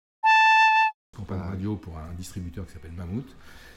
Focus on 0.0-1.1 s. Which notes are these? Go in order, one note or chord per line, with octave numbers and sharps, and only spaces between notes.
A5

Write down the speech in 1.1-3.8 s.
campagne Ah, radio pour un distributeur qui s'appelle Mammouth